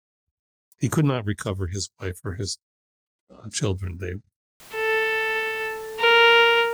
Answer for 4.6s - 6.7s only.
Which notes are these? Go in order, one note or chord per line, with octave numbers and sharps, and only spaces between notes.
A4
A#4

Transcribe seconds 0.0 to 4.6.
He could not recover his wife or his uh, children. They